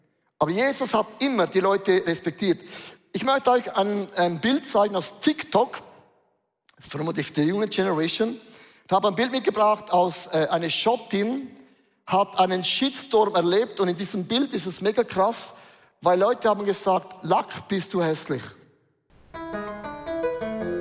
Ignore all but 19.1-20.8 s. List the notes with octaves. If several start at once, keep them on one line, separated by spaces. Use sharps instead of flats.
E4
G#3
C6
D4
E4
B4
A3
F2